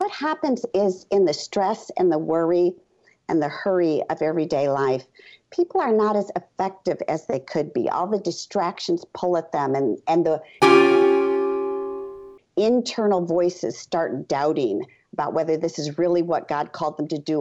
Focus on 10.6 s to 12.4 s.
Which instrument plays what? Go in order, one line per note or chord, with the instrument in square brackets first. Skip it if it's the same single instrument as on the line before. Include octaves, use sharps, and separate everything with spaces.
[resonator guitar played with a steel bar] C#4 F4 G4 G#5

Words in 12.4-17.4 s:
internal voices start doubting about whether this is really what God called them to do